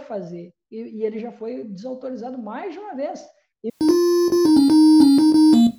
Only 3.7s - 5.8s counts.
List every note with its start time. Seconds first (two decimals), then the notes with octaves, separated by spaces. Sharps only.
3.81 D#4
3.89 F4
4.33 F4
4.45 D#4
4.56 C#4
4.70 D#4
5.00 C#4
5.18 D#4
5.35 D#4
5.53 A#3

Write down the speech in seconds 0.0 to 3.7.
fazer e, e, ele já foi desautorizado mais de uma vez. E